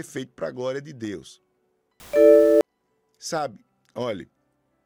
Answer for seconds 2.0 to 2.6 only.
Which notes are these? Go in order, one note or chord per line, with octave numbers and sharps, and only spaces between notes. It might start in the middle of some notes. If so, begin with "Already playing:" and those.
E4 A4 D5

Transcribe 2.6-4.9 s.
Sabe, olhe,